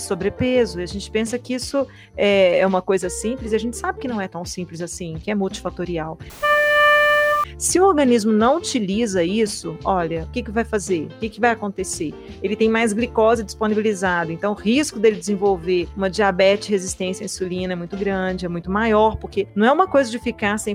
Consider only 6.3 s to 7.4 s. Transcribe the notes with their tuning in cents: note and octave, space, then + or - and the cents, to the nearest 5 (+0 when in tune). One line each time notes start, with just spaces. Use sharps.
D5 +15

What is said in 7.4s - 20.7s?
Se o organismo não utiliza isso, olha, o que, que vai fazer? O que, que vai acontecer? Ele tem mais glicose disponibilizada, então o risco dele desenvolver uma diabetes resistente resistência à insulina é muito grande, é muito maior, porque não é uma coisa de ficar sem